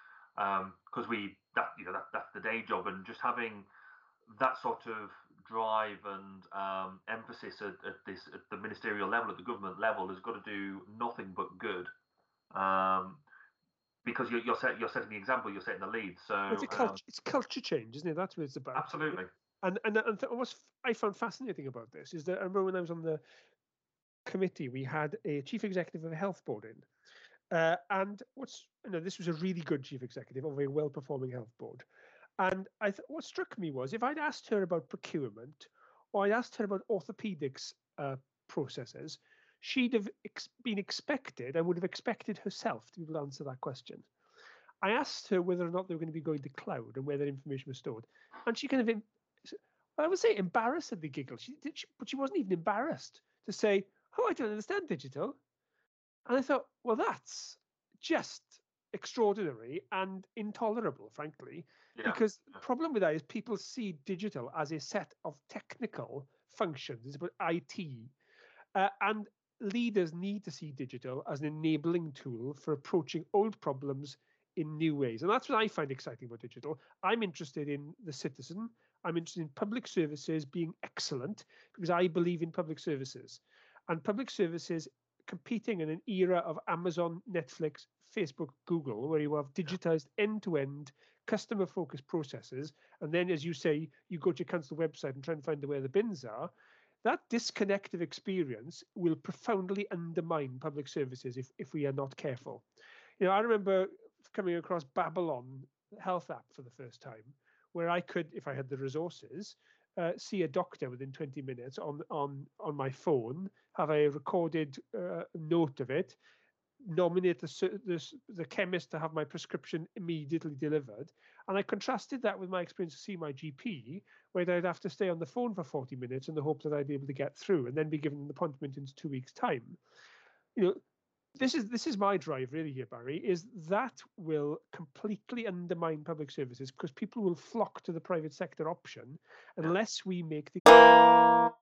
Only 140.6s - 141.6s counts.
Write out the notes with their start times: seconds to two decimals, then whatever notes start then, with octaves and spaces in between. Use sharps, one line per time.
140.66 E3 A#3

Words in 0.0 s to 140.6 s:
because um, we that you know that that's the day job, and just having that sort of drive and um, emphasis at, at, this at the ministerial level, at the government level, has got to do nothing but good. Um, because you're you're, set, you're setting the example, you're setting the lead. So it's, culture, um, it's culture change, isn't it? That's what it's about. Absolutely. And and, and what I found fascinating about this is that I remember when I was on the committee, we had a chief executive of a health board in. Uh, and what's you know this was a really good chief executive of a well-performing health board, and I th- what struck me was if I'd asked her about procurement, or I'd asked her about orthopedics uh, processes, she'd have ex- been expected. I would have expected herself to be able to answer that question. I asked her whether or not they were going to be going to cloud and where that information was stored, and she kind of I would say embarrassedly giggled. She did, she, but she wasn't even embarrassed to say, "Oh, I don't understand digital." And I thought, well, that's just extraordinary and intolerable, frankly, yeah. because the problem with that is people see digital as a set of technical functions. It's about IT, uh, and leaders need to see digital as an enabling tool for approaching old problems in new ways. And that's what I find exciting about digital. I'm interested in the citizen. I'm interested in public services being excellent because I believe in public services. And public services competing in an era of Amazon, Netflix, Facebook, Google, where you have digitized end to end, customer focused processes. And then, as you say, you go to your council website and try and find where the bins are. That disconnected experience will profoundly undermine public services if, if we are not careful. You know, I remember coming across Babylon Health app for the first time, where I could, if I had the resources, uh, see a doctor within 20 minutes on on on my phone, have a recorded uh, note of it, nominate the, the the chemist to have my prescription immediately delivered, and I contrasted that with my experience to see my GP, where I'd have to stay on the phone for 40 minutes in the hope that I'd be able to get through, and then be given an appointment in two weeks' time. You know, this is this is my drive really here, Barry, is that will completely undermine public services because people will flock to the private sector option unless we make the